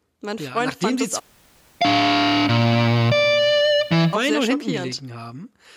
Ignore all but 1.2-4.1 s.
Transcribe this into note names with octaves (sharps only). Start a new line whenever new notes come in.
D4 F5
A#2
D5
E3